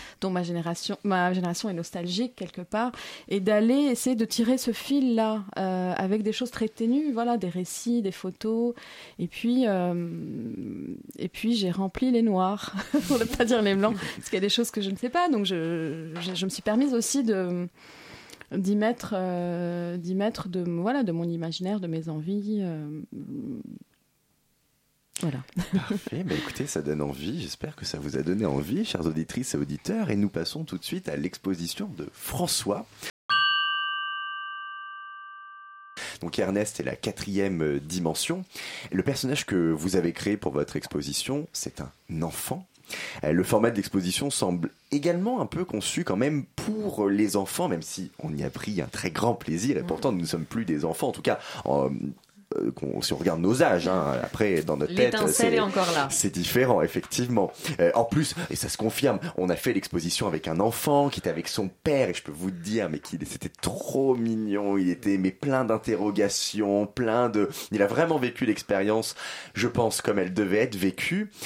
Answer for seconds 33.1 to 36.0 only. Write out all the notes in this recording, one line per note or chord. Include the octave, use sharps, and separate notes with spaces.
D6 G6 F7 F#7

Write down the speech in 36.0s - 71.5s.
Donc Ernest est la quatrième dimension. Le personnage que vous avez créé pour votre exposition, c'est un enfant. Euh, le format de l'exposition semble également un peu conçu quand même pour les enfants, même si on y a pris un très grand plaisir, et pourtant nous ne sommes plus des enfants, en tout cas euh, si on regarde nos âges, hein, après dans notre tête, c'est encore là. C'est différent, effectivement. Euh, en plus, et ça se confirme, on a fait l'exposition avec un enfant qui était avec son père, et je peux vous dire, mais qu'il c'était trop mignon. Il était mais plein d'interrogations, plein de. Il a vraiment vécu l'expérience, je pense, comme elle devait être vécue.